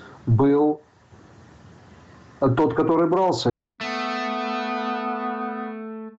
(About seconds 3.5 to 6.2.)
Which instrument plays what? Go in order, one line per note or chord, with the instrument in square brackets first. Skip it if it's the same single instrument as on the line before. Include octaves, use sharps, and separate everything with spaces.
[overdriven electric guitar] A3 [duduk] B3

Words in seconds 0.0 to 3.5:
был тот, который брался.